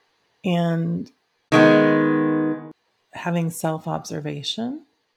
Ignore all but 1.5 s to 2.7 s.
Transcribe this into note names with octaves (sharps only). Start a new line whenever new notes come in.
D#3 G#3 B3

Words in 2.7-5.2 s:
having self observation.